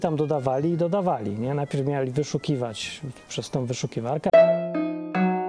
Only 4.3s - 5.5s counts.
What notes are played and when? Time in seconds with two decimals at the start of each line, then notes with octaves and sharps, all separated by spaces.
4.33 F3 E5
4.74 D#4
5.15 F#3